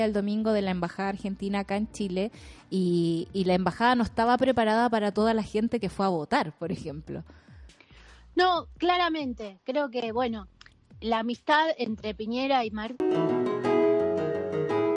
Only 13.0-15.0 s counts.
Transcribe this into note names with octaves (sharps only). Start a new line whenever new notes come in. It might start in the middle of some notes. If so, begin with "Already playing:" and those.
Already playing: D#4 F#4
E3 A3
B2
G#3
B2 E4 G#4
G#3
F#2
D#3 G#3
F#2
D#3 G#3
A2 E4 G#4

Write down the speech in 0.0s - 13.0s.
del domingo de la embajada argentina acá en Chile y, y la embajada no estaba preparada para toda la gente que fue a votar, por ejemplo. No, claramente. Creo que, bueno, la amistad entre Piñera y, Mar-